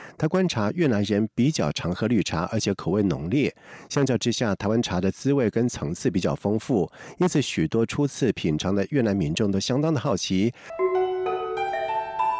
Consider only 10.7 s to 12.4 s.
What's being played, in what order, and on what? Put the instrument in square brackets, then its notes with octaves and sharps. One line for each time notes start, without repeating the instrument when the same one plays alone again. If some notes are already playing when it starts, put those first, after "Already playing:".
Already playing: [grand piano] E5
[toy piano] F#4
[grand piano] F#5
[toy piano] A4 [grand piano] F#5
[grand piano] G5
[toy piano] E5
[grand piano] A5
[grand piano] A5 [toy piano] B5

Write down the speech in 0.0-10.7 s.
他观察越南人比较常喝绿茶，而且口味浓烈。相较之下，台湾茶的滋味跟层次比较丰富，因此许多初次品尝的越南民众都相当的好奇